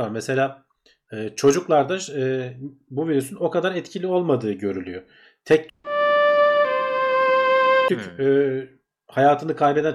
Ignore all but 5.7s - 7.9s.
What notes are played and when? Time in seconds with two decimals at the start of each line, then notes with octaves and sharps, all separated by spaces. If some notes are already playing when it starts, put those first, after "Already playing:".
5.89 D5
6.69 C5